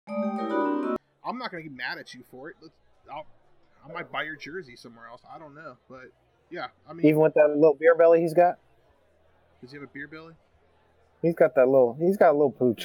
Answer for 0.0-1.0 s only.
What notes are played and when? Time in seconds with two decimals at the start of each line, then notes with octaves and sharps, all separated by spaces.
0.07 G#3 A3 D5 D#6
0.23 G4 G5
0.36 E4 G4 A#4 C#5 D#6
0.50 D4 F#4 D5 B5
0.64 C4 A#5
0.83 A#3 F#4 A#4 D#5 C#6 E6